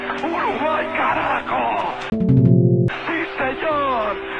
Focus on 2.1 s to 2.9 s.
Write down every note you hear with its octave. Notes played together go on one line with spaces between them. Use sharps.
A3
F#3
C3
A#2
F3